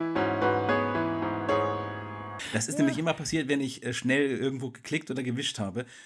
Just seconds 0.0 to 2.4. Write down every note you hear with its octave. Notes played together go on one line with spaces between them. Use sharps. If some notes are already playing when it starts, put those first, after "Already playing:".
Already playing: E3 E4
G#2 C#4 F#4
G#2 F#4 B4
B3 G#4 C#5
E3
G#2
G#2 G#4 C#5